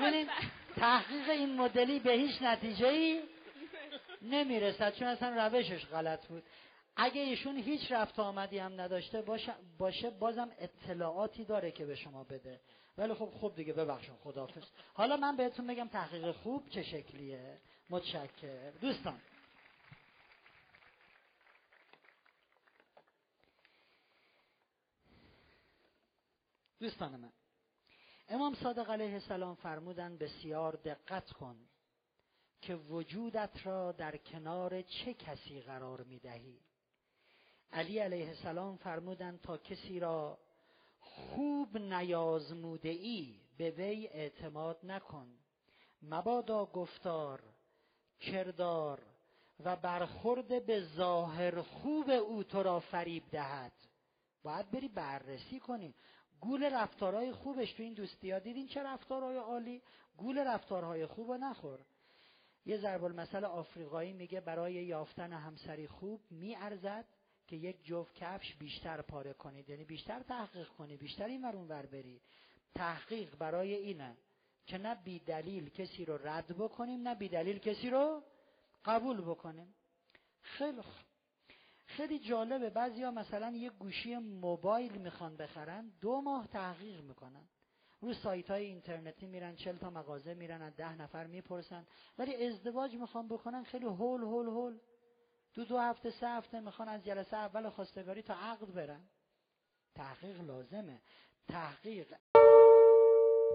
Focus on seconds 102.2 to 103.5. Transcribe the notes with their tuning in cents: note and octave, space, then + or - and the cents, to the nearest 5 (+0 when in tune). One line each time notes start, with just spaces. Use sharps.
A#4 -45 D5 -25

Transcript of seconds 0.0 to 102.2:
ببینید تحقیق این مدلی به هیچ نتیجه ای نمی‌رسد چون اصلا روشش غلط بود. اگه ایشون هیچ رفت آمدی هم نداشته باشه, باشه بازم اطلاعاتی داره که به شما بده. ولی خب خوب دیگه ببخشون خدافظ حالا من بهتون بگم تحقیق خوب چه شکلیه. متشکر دوستان. دوستان من امام صادق علیه السلام فرمودن بسیار دقت کن که وجودت را در کنار چه کسی قرار می دهی علی علیه السلام فرمودن تا کسی را خوب نیازموده ای به وی اعتماد نکن. مبادا گفتار کردار و برخورد به ظاهر خوب او تو را فریب دهد. باید بری بررسی کنی. گول رفتارهای خوبش تو این دوستی ها. دیدین چه رفتارهای عالی؟ گول رفتارهای خوب رو نخور. یه ضرب المثل آفریقایی میگه برای یافتن همسری خوب میارزد. که یک جفت کفش بیشتر پاره کنید. یعنی بیشتر تحقیق کنید بیشتر این ور ور بری تحقیق برای اینه که نه بی دلیل کسی رو رد بکنیم نه بی دلیل کسی رو قبول بکنیم. خیلی خیلی جالبه. بعضیا مثلا یه گوشی موبایل می‌خوان بخرن دو ماه تحقیق می‌کنن. رو سایت های اینترنتی میرن چل تا مغازه میرن از ده نفر می‌پرسن. ولی ازدواج می‌خوان بکنن خیلی هول هول هول. دو دو هفته سه هفته می‌خوان از جلسه اول خواستگاری تا عقد برن. تحقیق لازمه. تحقیق